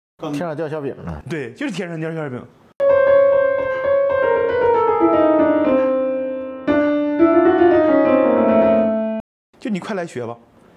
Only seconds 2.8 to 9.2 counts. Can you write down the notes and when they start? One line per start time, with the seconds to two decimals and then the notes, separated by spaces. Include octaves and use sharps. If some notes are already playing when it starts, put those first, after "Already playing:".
Already playing: C#5
2.89 C5
3.07 C#5
3.32 C5
3.58 C5
3.84 C#5
4.10 C5
4.22 A#4
4.35 A#4
4.49 B4
4.61 A#4
4.74 A4
4.87 G#4
5.00 E4
5.13 D#4
5.39 D4
5.65 C4
6.67 D4
7.19 E4
7.32 F4
7.45 F#4
7.58 F4
7.71 D#4
7.88 C#4
8.05 C4
8.22 A#3
8.36 A3
8.48 A3
8.62 A3